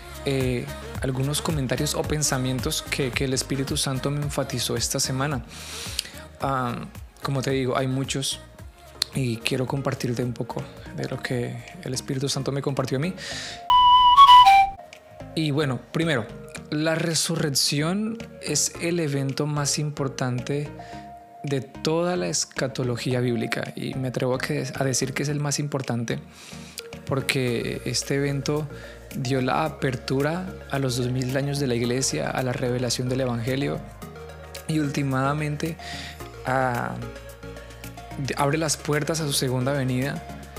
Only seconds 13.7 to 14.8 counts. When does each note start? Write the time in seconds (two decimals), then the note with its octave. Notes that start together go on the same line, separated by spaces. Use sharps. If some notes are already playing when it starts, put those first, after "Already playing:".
Already playing: B5
14.16 C#6
14.27 B5
14.45 G5